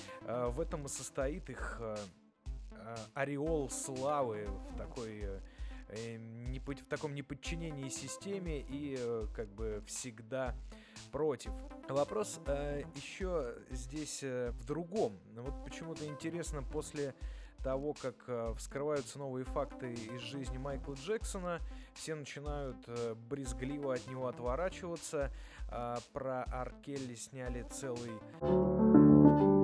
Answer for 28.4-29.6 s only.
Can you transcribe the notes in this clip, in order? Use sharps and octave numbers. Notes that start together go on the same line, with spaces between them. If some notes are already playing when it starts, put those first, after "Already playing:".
Already playing: D2
F#3
F#3
A3
D3
D2
D4
G3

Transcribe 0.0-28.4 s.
э, в этом и состоит их э, ореол славы в такой не, в таком неподчинении системе и как бы всегда против. Вопрос э, еще здесь э, в другом. Вот почему-то интересно после того, как э, вскрываются новые факты из жизни Майкла Джексона, все начинают э, брезгливо от него отворачиваться. Э, про Аркелли сняли целый